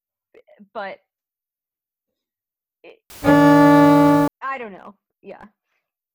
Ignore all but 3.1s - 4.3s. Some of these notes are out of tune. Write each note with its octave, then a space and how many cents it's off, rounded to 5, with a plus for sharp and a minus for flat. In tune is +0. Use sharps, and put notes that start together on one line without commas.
D#3 +0 D4 -30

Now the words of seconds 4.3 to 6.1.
I don't know. Yeah.